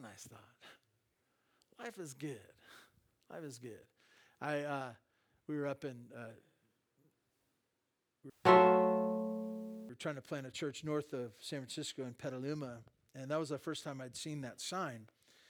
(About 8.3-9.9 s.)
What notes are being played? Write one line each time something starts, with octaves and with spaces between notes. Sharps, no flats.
F#3 A3 F4 E5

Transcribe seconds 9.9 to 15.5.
were trying to plant a church north of San Francisco in Petaluma, and that was the first time I'd seen that sign.